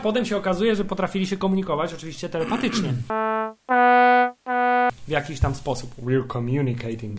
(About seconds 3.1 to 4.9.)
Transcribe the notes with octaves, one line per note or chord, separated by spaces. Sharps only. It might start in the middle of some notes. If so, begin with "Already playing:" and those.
Already playing: A3
B3
B3